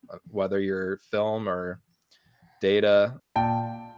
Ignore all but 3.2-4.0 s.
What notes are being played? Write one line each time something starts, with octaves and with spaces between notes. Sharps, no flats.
A#2 G5 A5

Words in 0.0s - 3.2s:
uh, whether you're film or data.